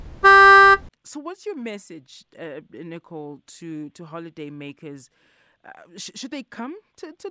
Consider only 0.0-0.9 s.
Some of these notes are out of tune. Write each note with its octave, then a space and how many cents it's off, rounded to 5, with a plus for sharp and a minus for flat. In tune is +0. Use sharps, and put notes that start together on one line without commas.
G4 +5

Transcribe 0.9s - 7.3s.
So, what's your message, uh, Nicole, to to holiday makers? Uh, sh- should they come to, to